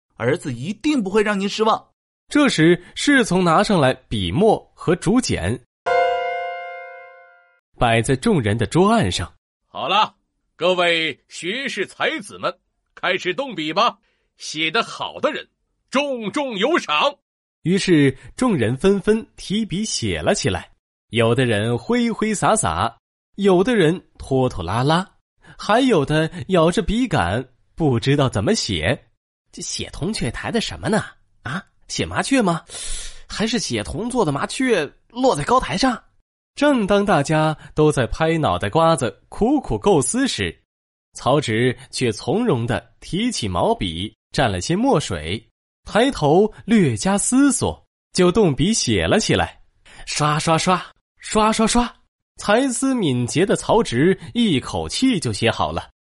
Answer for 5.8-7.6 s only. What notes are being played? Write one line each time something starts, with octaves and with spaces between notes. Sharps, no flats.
B4 C5 F5